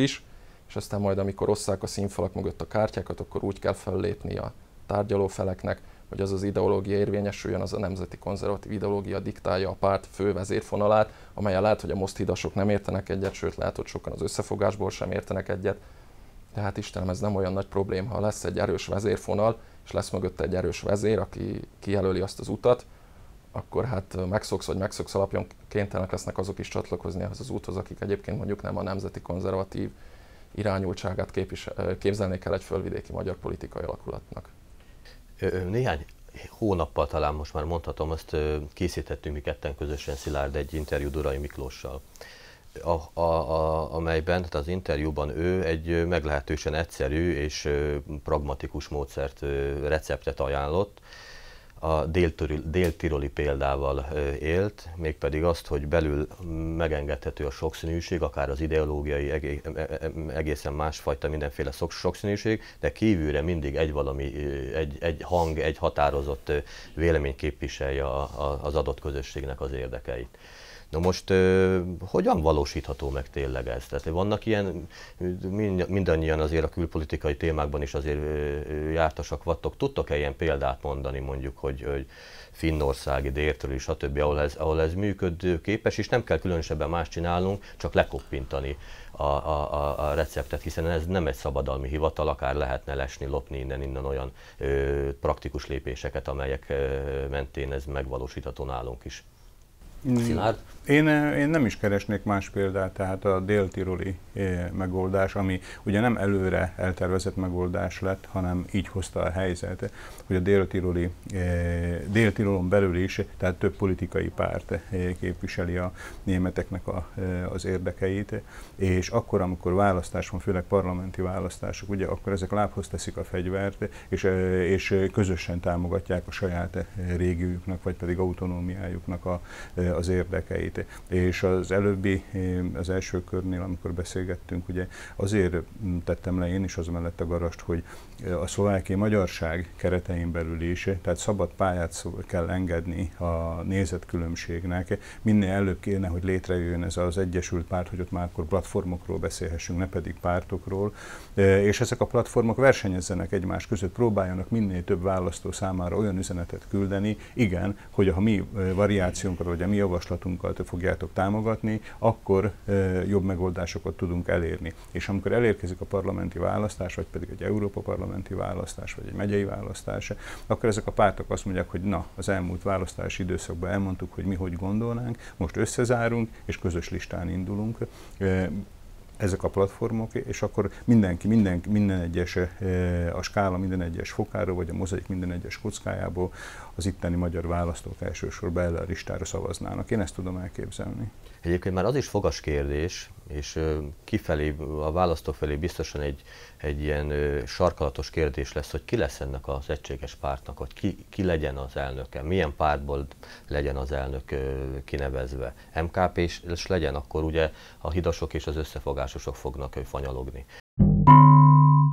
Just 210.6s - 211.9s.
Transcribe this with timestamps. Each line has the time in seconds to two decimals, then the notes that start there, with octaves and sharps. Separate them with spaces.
210.79 G1 D#3 G3
211.07 D3 C4 B5 C6